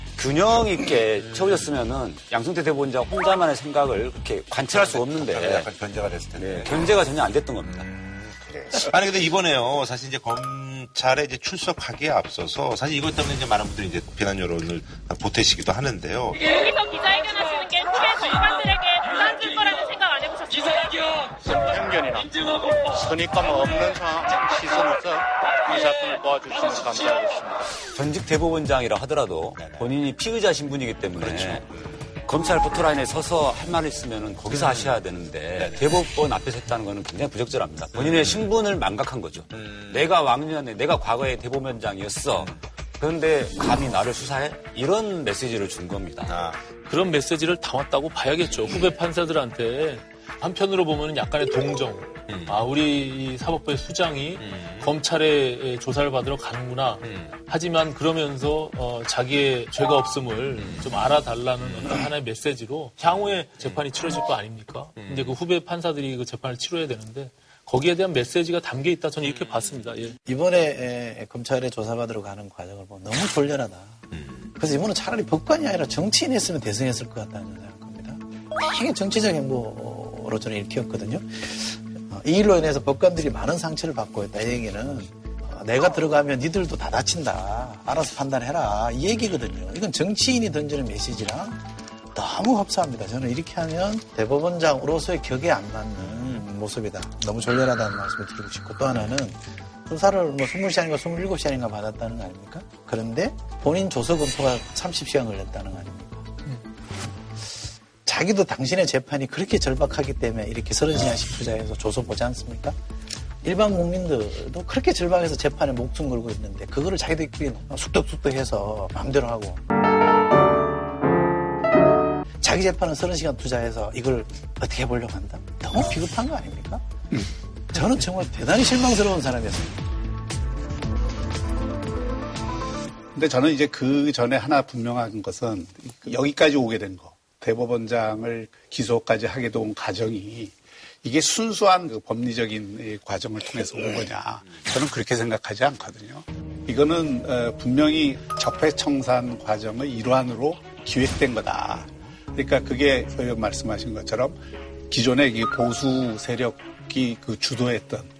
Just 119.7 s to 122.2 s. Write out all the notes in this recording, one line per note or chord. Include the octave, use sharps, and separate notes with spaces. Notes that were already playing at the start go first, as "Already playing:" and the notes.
Already playing: G2 D3 G3 A#3
A4
A#4
A4
D2 C#3 F#3 A3 D5
D2 C#3 F3 G#3
E5
D2 D3 F#3 D#5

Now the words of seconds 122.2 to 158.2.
자기 재판은 30시간 투자해서 이걸 어떻게 해보려고 한다? 너무 비겁한 거 아닙니까? 저는 정말 대단히 실망스러운 사람이었습니다. 근데 저는 이제 그 전에 하나 분명한 것은 여기까지 오게 된 거. 대법원장을 기소까지 하게 된 과정이 이게 순수한 그 법리적인 이 과정을 통해서 온 거냐. 저는 그렇게 생각하지 않거든요. 이거는 어, 분명히 적폐청산 과정의 일환으로 기획된 거다. 그러니까 그게 저희가 말씀하신 것처럼 기존의 이 보수 세력이 그 주도했던